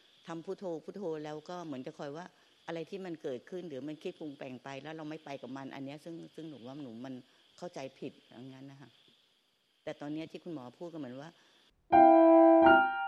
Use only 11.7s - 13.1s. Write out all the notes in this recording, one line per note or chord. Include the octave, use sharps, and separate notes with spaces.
E4 F5 G5
G5 A#5 F6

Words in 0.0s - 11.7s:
ทำพุทโธพุทโธแล้วก็เหมือนจะคอยว่าอะไรที่มันเกิดขึ้นหรือมันคิดปรุงแต่งไปแล้วเราไม่ไปกับมัน อันนี้ซึ่งซึ่งหนูว่าหนูมันเข้าใจผิดอย่างนั้นนะคะแต่ตอนนี้ที่คุณหมอพูดก็เหมือนว่า